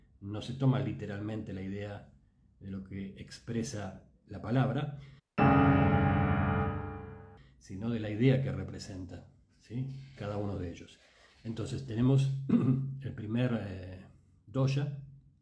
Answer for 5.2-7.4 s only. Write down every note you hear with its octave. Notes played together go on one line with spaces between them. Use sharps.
F1 D2 G2 C#3 E7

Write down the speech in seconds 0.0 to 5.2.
no se toma literalmente la idea de lo que expresa la palabra,